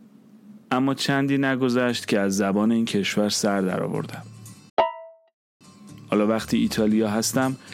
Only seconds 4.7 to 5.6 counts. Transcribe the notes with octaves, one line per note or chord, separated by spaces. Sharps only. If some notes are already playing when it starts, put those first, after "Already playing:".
E5 A#5 B5